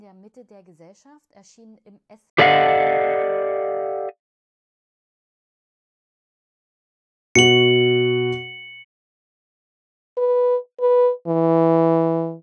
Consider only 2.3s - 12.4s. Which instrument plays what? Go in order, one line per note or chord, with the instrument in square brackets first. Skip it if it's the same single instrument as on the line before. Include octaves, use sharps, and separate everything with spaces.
[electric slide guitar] G4 A4 D5 D#5 F5 F#5
[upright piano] B2 F#4 [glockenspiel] C#7 F#7
[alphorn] B4
B4
E3